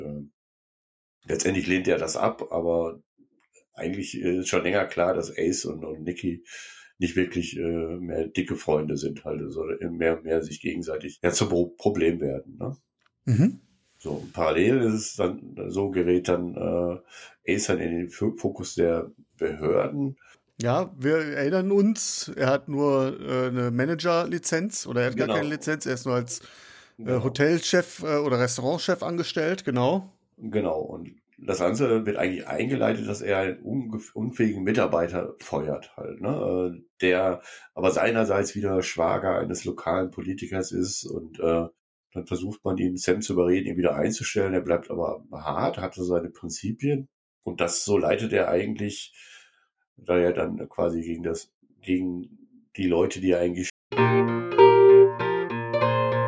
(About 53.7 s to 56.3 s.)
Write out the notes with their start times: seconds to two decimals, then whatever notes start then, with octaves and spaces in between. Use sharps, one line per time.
53.92 G#4
53.97 A#2 D#4 G4
54.28 F3
54.52 G#4
54.58 A#2 G4 A#4
54.89 A#2
55.19 F3 G4 A#4
55.50 A#2
55.73 D5
55.81 A#2 G#4 C5
56.12 A#2